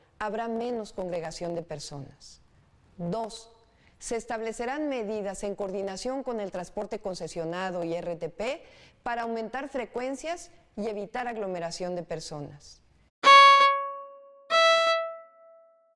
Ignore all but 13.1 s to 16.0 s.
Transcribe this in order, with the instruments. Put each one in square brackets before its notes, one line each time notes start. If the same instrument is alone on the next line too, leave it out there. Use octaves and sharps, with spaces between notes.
[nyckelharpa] C#5
E5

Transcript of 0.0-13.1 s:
habrá menos congregación de personas. Dos, se establecerán medidas en coordinación con el transporte concesionado y RTP para aumentar frecuencias y evitar aglomeración de personas.